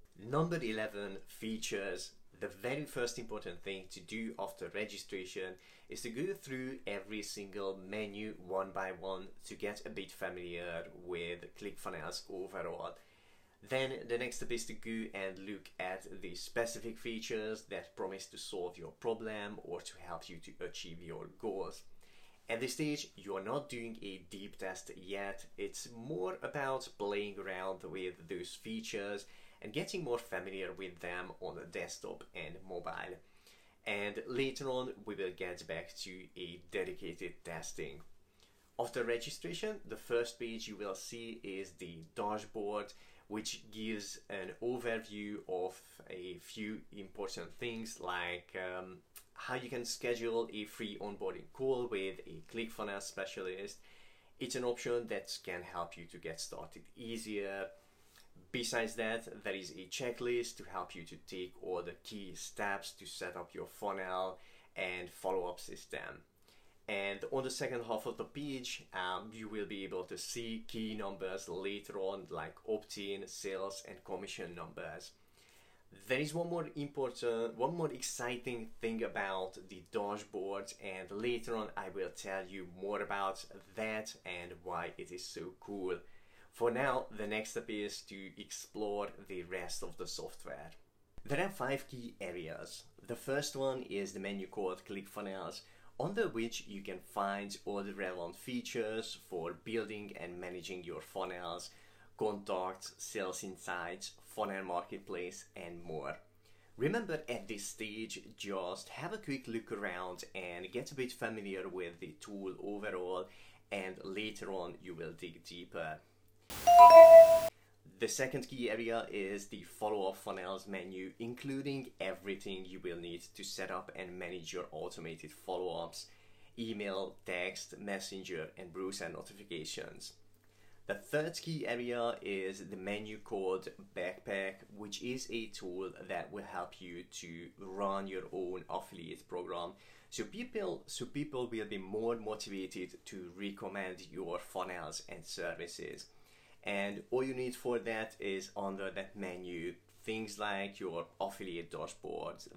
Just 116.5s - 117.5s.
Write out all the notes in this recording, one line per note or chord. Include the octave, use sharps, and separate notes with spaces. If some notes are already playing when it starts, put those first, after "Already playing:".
F5
B5
E5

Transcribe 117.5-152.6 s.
The second key area is the follow-up funnels menu, including everything you will need to set up and manage your automated follow-ups, email, text, messenger, and browser notifications. The third key area is the menu called Backpack, which is a tool that will help you to run your own affiliate program. So people, so people will be more motivated to recommend your funnels and services. And all you need for that is under that menu things like your affiliate dashboard,